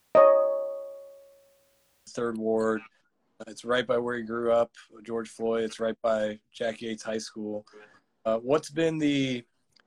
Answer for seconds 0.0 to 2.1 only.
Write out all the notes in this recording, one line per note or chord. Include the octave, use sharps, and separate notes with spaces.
C#5 D#5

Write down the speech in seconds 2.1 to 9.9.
Third Ward. It's right by where he grew up, George Floyd. It's right by Jackie Yates High School. Uh, what's been the